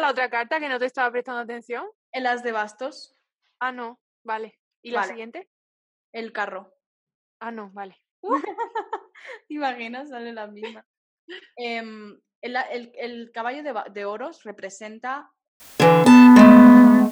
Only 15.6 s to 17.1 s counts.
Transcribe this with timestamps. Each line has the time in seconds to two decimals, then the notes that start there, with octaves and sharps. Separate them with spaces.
15.80 D3 E3
16.06 B3 A5
16.36 G#3 A3